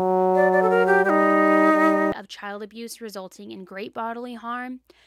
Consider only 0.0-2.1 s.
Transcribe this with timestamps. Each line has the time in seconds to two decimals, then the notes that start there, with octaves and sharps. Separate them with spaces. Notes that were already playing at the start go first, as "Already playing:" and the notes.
Already playing: F#3
0.35 D5
0.52 D5
0.62 A4
0.70 A#4
0.87 G4
1.04 G3 G4
1.09 D#4
1.73 G3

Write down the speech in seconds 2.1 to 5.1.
of child abuse resulting in great bodily harm.